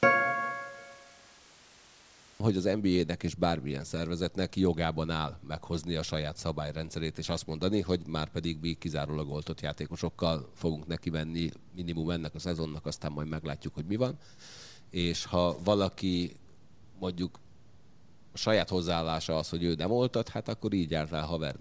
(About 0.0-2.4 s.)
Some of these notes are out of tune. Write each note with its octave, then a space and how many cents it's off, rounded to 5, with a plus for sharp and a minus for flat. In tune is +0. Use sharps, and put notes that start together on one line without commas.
C#5 +0 F5 +0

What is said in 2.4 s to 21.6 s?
hogy az NBA-nek és bármilyen szervezetnek jogában áll meghozni a saját szabályrendszerét, és azt mondani, hogy már pedig mi kizárólag oltott játékosokkal fogunk neki menni minimum ennek a szezonnak, aztán majd meglátjuk, hogy mi van. És ha valaki mondjuk a saját hozzáállása az, hogy ő nem oltat, hát akkor így járt el haver.